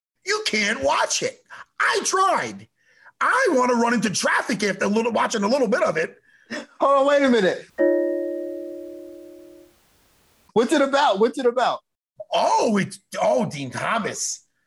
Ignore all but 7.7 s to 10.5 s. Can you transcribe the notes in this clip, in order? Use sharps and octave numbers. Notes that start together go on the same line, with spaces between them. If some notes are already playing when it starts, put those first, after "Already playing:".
D#4 F4 C#5 D#5 A#6